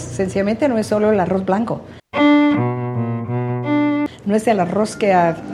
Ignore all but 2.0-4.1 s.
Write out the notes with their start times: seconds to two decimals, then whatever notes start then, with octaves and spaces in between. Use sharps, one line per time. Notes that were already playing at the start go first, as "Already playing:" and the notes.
2.14 D4
2.57 B2
2.94 A#2
3.28 B2
3.64 D4